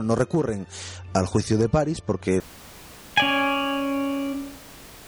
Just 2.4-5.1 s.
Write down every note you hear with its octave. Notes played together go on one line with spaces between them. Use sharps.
C#4 D5 G#5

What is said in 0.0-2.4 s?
no recurren al juicio de París porque